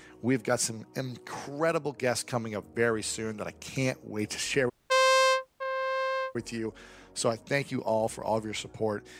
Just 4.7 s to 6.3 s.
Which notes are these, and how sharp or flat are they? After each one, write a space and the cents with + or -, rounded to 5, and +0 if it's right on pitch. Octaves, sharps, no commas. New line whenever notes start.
C5 +5
C5 +15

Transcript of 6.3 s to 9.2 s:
with you. So I thank you all for all of your support.